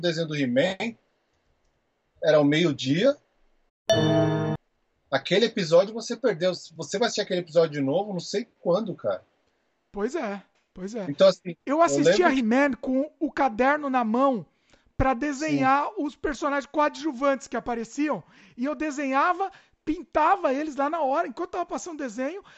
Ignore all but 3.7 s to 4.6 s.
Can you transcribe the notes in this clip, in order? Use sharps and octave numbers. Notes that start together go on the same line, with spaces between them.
A2 D#3 G#3 E5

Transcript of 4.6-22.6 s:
Aquele episódio você perdeu. Você vai assistir aquele episódio de novo, não sei quando, cara. Pois é, pois é. Então, assim, eu assisti eu lembro... a He-Man com o caderno na mão para desenhar Sim. os personagens coadjuvantes que apareciam. E eu desenhava, pintava eles lá na hora, enquanto tava passando o desenho,